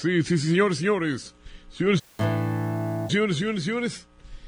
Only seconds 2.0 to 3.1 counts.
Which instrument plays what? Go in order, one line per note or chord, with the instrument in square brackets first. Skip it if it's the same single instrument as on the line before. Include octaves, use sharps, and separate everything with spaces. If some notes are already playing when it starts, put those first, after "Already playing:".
[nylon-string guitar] A2 E3 D4